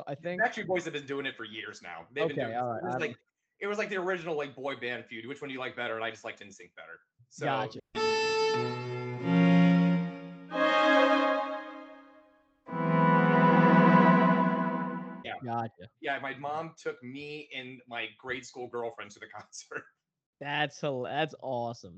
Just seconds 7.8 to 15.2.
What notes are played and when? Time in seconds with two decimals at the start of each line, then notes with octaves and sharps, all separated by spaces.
7.96 A4
8.59 B2
9.22 F3 C#4 A#4
10.51 C#4 D#4 C5 D#5 G#5
12.71 E3 F#3 G#3 B3 C4 E4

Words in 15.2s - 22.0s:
yeah, Gotcha. yeah. My mom took me and my grade school girlfriend to the concert. That's that's awesome.